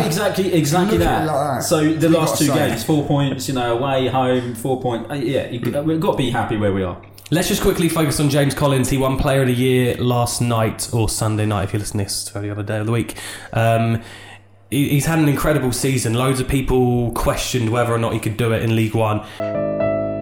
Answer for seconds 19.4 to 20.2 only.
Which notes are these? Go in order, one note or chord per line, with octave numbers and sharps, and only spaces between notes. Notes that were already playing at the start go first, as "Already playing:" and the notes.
Already playing: G#2 E5
G#1 D5
G#1 E5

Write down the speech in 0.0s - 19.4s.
Exactly, exactly that. like that. So the You've last two say. games, four points, you know, away, home, four points. Uh, yeah, you, we've got to be happy where we are. Let's just quickly focus on James Collins. He won Player of the Year last night or Sunday night, if you listen to this for the other day of the week. Um, he's had an incredible season. Loads of people questioned whether or not he could do it in League One.